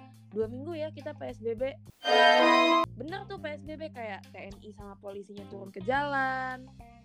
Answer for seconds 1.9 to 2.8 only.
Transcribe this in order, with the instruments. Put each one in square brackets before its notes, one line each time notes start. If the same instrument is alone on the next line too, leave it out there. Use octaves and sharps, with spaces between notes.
[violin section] B3 A4 D#5 F5 G6
E4 C6 D#6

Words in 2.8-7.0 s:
Bener tuh PSBB kayak TNI sama polisinya turun ke jalan.